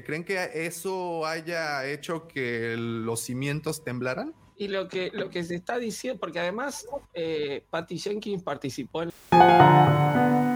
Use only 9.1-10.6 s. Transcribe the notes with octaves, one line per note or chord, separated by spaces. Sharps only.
F3 G#5
F#5
F5 G#5
D3 F#5 A#5
D3
B3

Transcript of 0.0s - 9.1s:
¿Creen que eso haya hecho que los cimientos temblaran? Y lo que, lo que se está diciendo, porque además eh, Patty Jenkins participó en